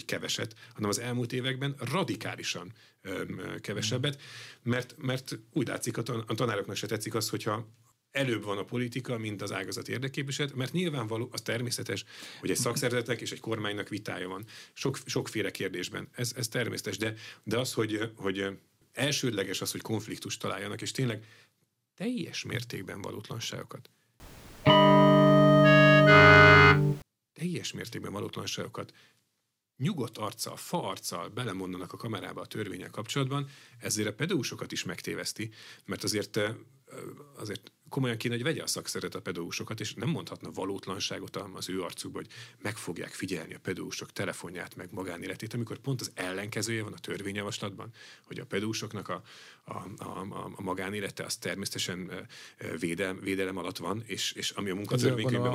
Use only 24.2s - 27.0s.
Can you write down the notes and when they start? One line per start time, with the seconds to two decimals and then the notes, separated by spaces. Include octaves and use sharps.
24.67 D3 G3 D#5 B5
25.64 C#5
26.06 F#2 G#4 F#6